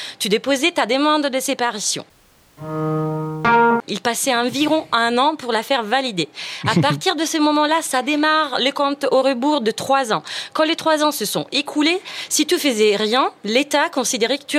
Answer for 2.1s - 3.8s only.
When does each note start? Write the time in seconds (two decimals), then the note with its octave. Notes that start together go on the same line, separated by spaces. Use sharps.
2.60 D#3
3.45 A#3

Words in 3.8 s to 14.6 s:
Il passait environ un an pour la faire valider. À partir de ce moment-là, ça démarre le compte au rebours de trois ans. Quand les trois ans se sont écoulés, si tu faisais rien, l'État considérait que tu